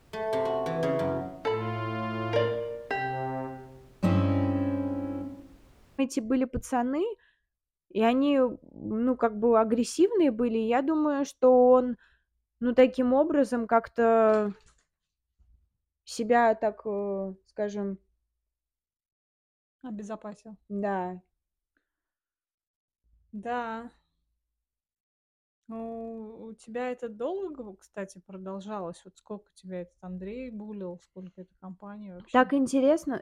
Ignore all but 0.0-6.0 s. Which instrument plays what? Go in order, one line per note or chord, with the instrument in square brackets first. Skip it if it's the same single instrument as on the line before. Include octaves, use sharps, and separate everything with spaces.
[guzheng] A3
C3
F#4
E3
C#3
F#2
[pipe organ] A2 F4 [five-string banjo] A4 B5
[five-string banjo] A#4 D5
[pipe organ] C3 [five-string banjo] G4
[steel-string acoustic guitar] G2 G#3 C4 C#4 E4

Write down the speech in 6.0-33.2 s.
эти были пацаны, и они, ну, как бы агрессивные были. Я думаю, что он, ну, таким образом как-то себя так, э, скажем Обезопасил. Да. Да. Ну, у тебя это долго, кстати, продолжалось? Вот сколько тебя этот Андрей буллил, сколько эта компания вообще? Так интересно.